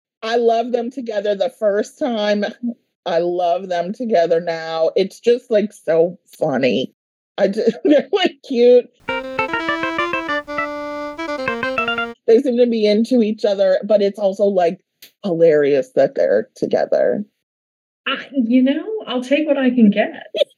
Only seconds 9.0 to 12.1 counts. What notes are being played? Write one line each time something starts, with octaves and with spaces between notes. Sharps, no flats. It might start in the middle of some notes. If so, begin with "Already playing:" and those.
C4 A#4
C4
C4 A4
E4
A#4
E4
D5
C5
F4 D5
E4 C5
D4 D5
D4
E5
E4
D4
C4
A#3 C5
C4 C5
A#3 E5
F5
F5